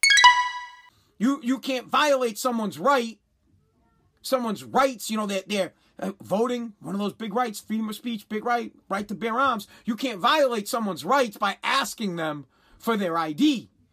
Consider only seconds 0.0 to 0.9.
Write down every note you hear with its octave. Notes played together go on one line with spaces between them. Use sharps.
C#7
G#6
B6
B5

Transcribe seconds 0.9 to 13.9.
you, you can't violate someone's right someone's rights, you know, they're, they're uh, voting, one of those big rights, freedom of speech, big right, right to bear arms. You can't violate someone's rights by asking them for their ID.